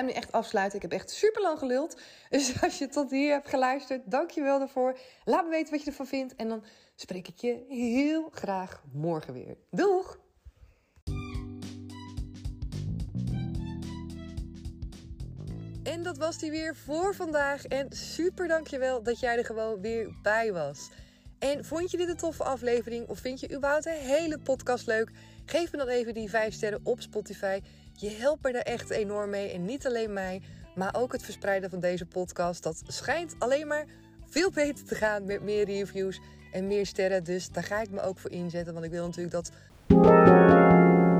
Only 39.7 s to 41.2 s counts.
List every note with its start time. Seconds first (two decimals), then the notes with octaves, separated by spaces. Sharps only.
39.90 F3 G#3 C4 G4 G#4
40.04 A4 A#4 D#5
40.25 F3 C#4 F#4 C#5
40.49 C#4 F5
40.71 F3